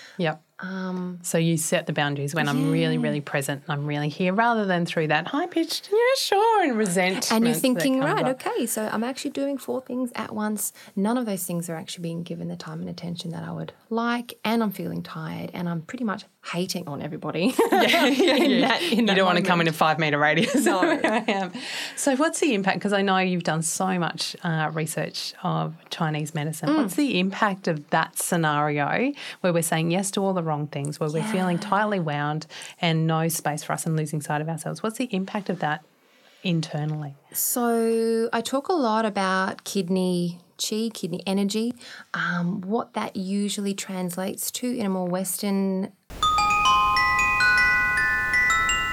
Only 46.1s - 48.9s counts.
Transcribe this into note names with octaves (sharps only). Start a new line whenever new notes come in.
D#6
G#5
D#7
C6
B6
D#7
F#6
B6
A6
B6
E6
F7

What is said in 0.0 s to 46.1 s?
Yep. Um, so you set the boundaries when yeah. I'm really, really present. And I'm really here, rather than through that high pitched, yeah, sure, and resentment. And you're thinking, right, up. okay, so I'm actually doing four things at once. None of those things are actually being given the time and attention that I would like, and I'm feeling tired, and I'm pretty much hating on everybody. yeah, yeah, yeah. That, you don't moment. want to come in a five meter radius. No, I am. So, what's the impact? Because I know you've done so much uh, research of Chinese medicine. Mm. What's the impact of that scenario where we're saying yes to all the wrong things, where we're feeling tightly wound and no space for us and losing sight of ourselves? What's the impact of that internally? So, I talk a lot about kidney chi, kidney energy. Um, what that usually translates to in a more Western